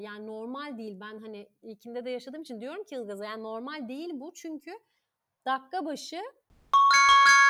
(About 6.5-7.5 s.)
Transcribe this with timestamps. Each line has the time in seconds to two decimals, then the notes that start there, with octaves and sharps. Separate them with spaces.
6.74 C#6
6.91 F6 G#6 C#7
7.09 C#6
7.26 F6 G#6 C#7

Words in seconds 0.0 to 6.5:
Yani normal değil. Ben hani ilkinde de yaşadığım için diyorum ki Ilgaz'a yani normal değil bu. Çünkü dakika başı